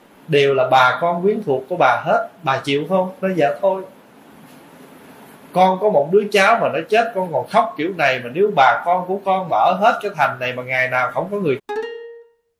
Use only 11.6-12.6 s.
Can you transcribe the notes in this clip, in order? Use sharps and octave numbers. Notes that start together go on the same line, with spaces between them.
G#4
A4
A#4